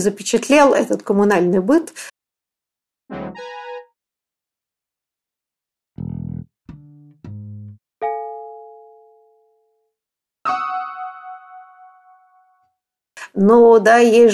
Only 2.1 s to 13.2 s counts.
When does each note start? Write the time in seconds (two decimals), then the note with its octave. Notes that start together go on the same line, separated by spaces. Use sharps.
3.09 D2 E3 F#3 G#3 C4
3.34 B4 G#5 A#5
5.98 E1
6.69 D3
7.24 G#2
8.02 A4 F5 G#5
10.45 F#5 C#6 D#6 E6